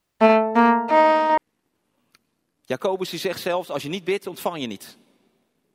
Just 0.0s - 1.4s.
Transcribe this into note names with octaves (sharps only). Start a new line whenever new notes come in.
A3
A#3
D#4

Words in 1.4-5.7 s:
Jacobus zegt zelfs, als je niet bidt, ontvang je niet.